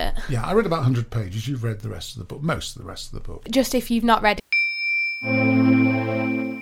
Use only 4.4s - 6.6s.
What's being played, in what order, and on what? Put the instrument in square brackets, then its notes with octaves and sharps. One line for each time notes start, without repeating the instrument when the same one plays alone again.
[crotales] D7
[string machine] A2 C4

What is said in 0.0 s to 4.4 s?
it. Yeah, I read about 100 pages. You've read the rest of the book, most of the rest of the book. just if you've not read